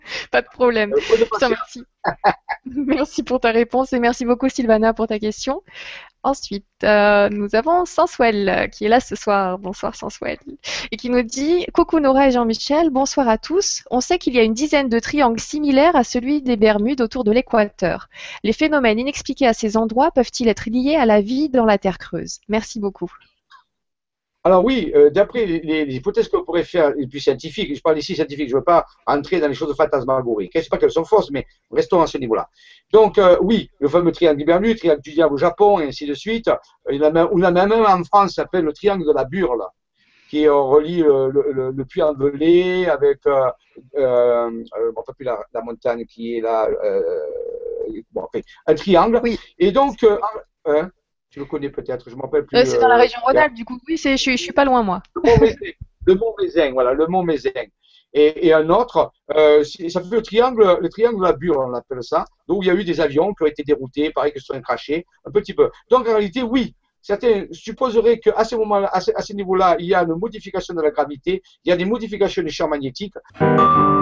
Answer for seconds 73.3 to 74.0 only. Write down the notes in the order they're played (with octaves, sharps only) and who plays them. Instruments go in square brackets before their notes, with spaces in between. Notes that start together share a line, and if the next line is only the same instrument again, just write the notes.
[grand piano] D#3 G3 B3
[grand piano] D#2 [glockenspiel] D6
[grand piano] D3 G3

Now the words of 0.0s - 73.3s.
pas de problème. Euh, merci. merci pour ta réponse et merci beaucoup Sylvana pour ta question. Ensuite, euh, nous avons Sanswell qui est là ce soir. Bonsoir Sanswell. Et qui nous dit Coucou Nora et Jean-Michel, bonsoir à tous. On sait qu'il y a une dizaine de triangles similaires à celui des Bermudes autour de l'équateur. Les phénomènes inexpliqués à ces endroits peuvent-ils être liés à la vie dans la Terre creuse? Merci beaucoup. Alors oui, euh, d'après les, hypothèses qu'on pourrait faire les plus scientifiques, je parle ici scientifique, je ne veux pas entrer dans les choses fantasmagoriques. Je ne sais pas qu'elles sont fausses, mais restons à ce niveau-là. Donc euh, oui, le fameux triangle du triangle du diable au Japon, et ainsi de suite. Il y en a même, on a même en France, s'appelle le triangle de la Burle, qui relie le, le, le, puits envelé avec, euh, euh, bon, plus la, la, montagne qui est là, bon, enfin, un triangle. Oui. Et donc, hein, tu le connais peut-être, je m'en rappelle plus. Euh, c'est dans la euh, région Rhône-Alpes, du coup, oui, je, je suis pas loin, moi. Le mont Mézing, voilà, le mont Mézing. Et, un autre, euh, ça fait le triangle, le triangle de la Bure, on appelle ça, donc il y a eu des avions qui ont été déroutés, pareil que ce sont crachés, un petit peu. Donc en réalité, oui, certains supposeraient qu'à ce moment-là, à ce, niveau-là, il y a une modification de la gravité, il y a des modifications des champs magnétiques